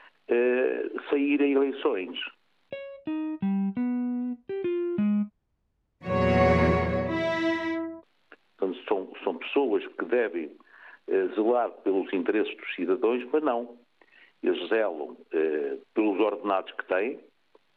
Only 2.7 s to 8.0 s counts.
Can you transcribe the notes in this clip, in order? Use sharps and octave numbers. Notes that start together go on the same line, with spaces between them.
C#5
D#4
G3
B3
G4
F4
G#3
E2 A#2 F#3 F#4 C#5
E4